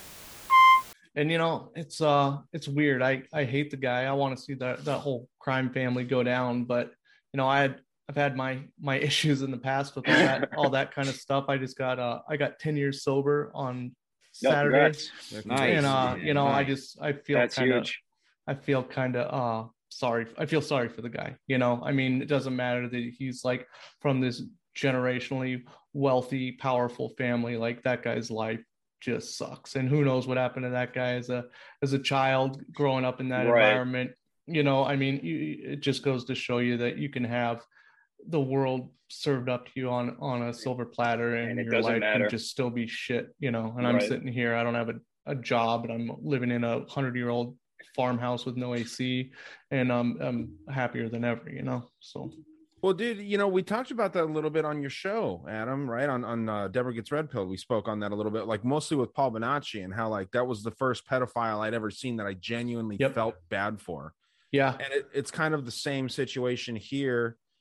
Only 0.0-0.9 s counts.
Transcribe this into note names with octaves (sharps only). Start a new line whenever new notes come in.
C6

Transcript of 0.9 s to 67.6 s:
And you know, it's uh it's weird. I I hate the guy. I want to see that that whole crime family go down, but you know, I had I've had my my issues in the past with all that all that kind of stuff. I just got uh I got 10 years sober on Saturday. Nice, and uh, you know, I just I feel That's kind of huge. I feel kind of uh sorry. I feel sorry for the guy. You know, I mean, it doesn't matter that he's like from this generationally wealthy, powerful family. Like that guy's life just sucks, and who knows what happened to that guy as a as a child growing up in that Right. environment. You know, I mean, you, it just goes to show you that you can have the world served up to you on on a silver platter, and, And it your doesn't life matter. can just still be shit. You know, and I'm Right. sitting here, I don't have a a job and I'm living in a hundred year old farmhouse with no AC and I'm, I'm happier than ever, you know? So Well, dude, you know, we talked about that a little bit on your show, Adam, right? On on uh, Debra Gets Red Pill. We spoke on that a little bit, like mostly with Paul Bonacci and how like that was the first pedophile I'd ever seen that I genuinely Yep. felt bad for. yeah, And it, it's kind of the same situation here.